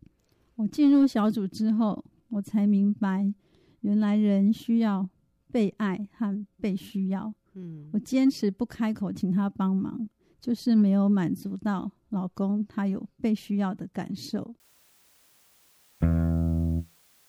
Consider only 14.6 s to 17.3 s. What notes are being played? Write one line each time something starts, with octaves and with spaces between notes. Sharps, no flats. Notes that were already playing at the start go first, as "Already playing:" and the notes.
E2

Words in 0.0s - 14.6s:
我进入小组之后，我才明白，原来人需要被爱和被需要。嗯，我坚持不开口请他帮忙，就是没有满足到老公他有被需要的感受。